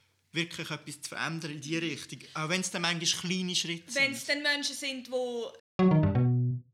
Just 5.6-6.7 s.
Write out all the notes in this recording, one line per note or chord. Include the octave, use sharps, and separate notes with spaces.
F#3
D#3
G2
B2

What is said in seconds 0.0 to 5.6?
wirklich etwas zu verändern in diese Richtung. Auch wenn es dann manchmal kleine Schritte sind. Wenn es dann Menschen sind, die